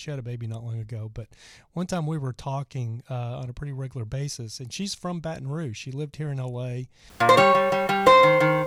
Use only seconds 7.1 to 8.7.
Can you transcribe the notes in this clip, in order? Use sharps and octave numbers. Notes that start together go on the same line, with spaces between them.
A#2
C5
G3 C#5
G3
G3
G3
G#2 C5
D#3
D#3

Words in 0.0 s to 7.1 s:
She had a baby not long ago, but one time we were talking uh, on a pretty regular basis, and she's from Baton Rouge. She lived here in L.A.